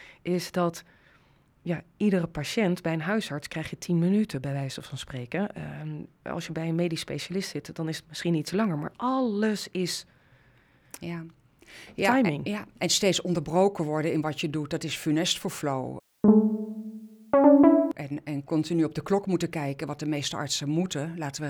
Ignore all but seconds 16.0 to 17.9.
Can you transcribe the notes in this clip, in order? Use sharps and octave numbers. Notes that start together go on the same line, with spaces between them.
G#3
A3
C#4
D4
E4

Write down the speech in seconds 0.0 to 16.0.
is dat ja, iedere patiënt bij een huisarts krijg je tien minuten, bij wijze van spreken. Uh, als je bij een medisch specialist zit, dan is het misschien iets langer, maar alles is ja. Ja, timing. En, ja, en steeds onderbroken worden in wat je doet, dat is funest voor flow.